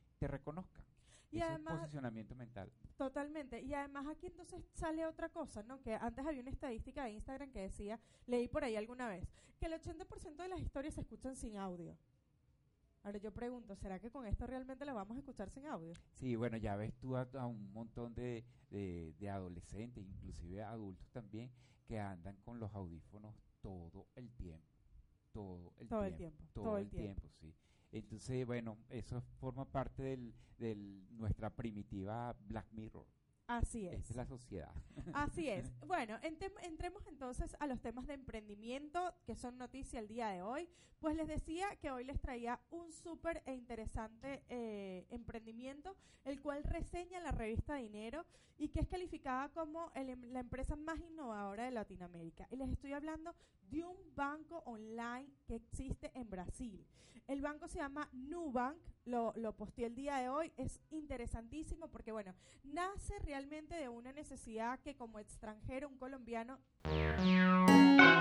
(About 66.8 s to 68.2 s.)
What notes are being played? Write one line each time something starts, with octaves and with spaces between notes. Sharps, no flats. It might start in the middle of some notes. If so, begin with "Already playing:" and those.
D#2
F#3
C#4
E3 F#4 C5 F#5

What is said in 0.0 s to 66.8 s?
te reconozcan. Y Ese es además- posicionamiento mental. Totalmente. Y además aquí entonces sale otra cosa, ¿no? Que antes había una estadística de Instagram que decía, leí por ahí alguna vez, que el 80% de las historias se escuchan sin audio. Ahora yo pregunto, ¿será que con esto realmente las vamos a escuchar sin audio? Sí, bueno, ya ves tú a, a un montón de, de- de adolescentes, inclusive adultos también, que andan con los audífonos todo el tiempo. Todo el Todo el tiempo. Todo, todo el el tiempo. tiempo, sí. Entonces, bueno, eso forma parte de del, nuestra primitiva Black Mirror. Así es. Es la sociedad. Así es. Bueno, entremos entonces a los temas de emprendimiento que son noticia el día de hoy. Pues les decía que hoy les traía un súper e interesante eh, emprendimiento, el cual reseña la revista Dinero y que es calificada como el em- la empresa más innovadora de Latinoamérica. Y les estoy hablando de un banco online que existe en Brasil. El banco se llama Nubank, lo, lo posteé el día de hoy, es interesantísimo porque, bueno, nace realmente de una necesidad que como extranjero, un colombiano